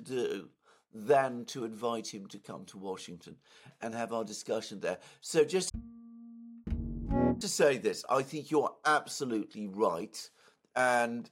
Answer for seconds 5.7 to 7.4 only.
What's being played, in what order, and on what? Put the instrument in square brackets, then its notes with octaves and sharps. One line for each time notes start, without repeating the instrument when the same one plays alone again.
[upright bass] A#3
F#1 D#2
[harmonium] E2 B2 C#4 [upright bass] F#3 A#3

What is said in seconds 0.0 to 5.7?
do than to invite him to come to Washington and have our discussion there? So just